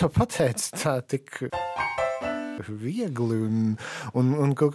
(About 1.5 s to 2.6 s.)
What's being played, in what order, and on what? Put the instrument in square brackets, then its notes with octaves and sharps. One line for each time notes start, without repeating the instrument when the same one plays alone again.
[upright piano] C5 F5 A5
G5 G#5 A#5 C6 G6 C#7
C5 D5 E5 G5
B3 D4 E5 E7